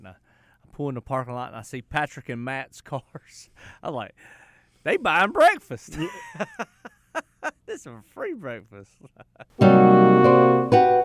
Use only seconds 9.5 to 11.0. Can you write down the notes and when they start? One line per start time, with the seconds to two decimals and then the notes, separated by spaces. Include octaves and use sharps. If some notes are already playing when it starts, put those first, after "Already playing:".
9.61 C3 F#3 G3 A#3 D#4 F#4
10.24 C5 D5
10.72 F#4 G4 B4